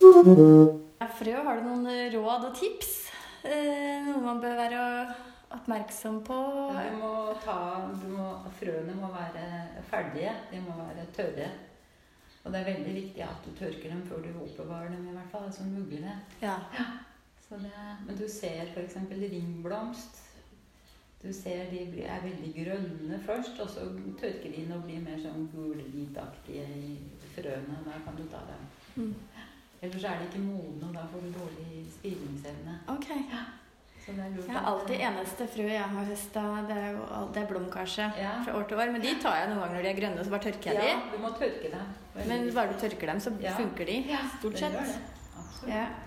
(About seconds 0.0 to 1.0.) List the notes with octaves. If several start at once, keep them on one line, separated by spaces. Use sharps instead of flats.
F#4
F4
F#3
D#3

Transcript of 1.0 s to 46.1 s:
av frø, har du noen eh, råd og tips? Eh, noe man bør være oppmerksom på? Du må ta du må, Frøene må være ferdige. De må være tørre. Og det er veldig viktig at du tørker dem før du oppbevarer dem, i hvert fall. Altså muglene. Ja. Så det, men du ser f.eks. ringblomst. Du ser de er veldig grønne først, og så tørker de inn og blir mer sånn gulhvitaktige i frøene. Da kan du ta dem. Mm. Ellers er de ikke modne, og da får du dårlig spiringsevne. Okay. Lurt Jeg har alltid eneste frø jeg har høsta, det er, jo det er blomkarse Ja. fra år til år. Men de tar jeg noen ganger når de er grønne, så bare tørker jeg Ja, de. du må tørke dem. Men bare du tørker dem, så Ja. funker de. Ja, Stort det sett. gjør det. Absolutt. Ja.